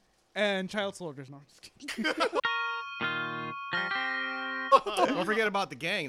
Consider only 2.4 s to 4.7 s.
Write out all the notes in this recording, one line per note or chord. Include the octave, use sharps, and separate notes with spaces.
A#4 C#6 F6 D#7
A#2 D#3 F4
F3 G3 F6 A#6
C4 G4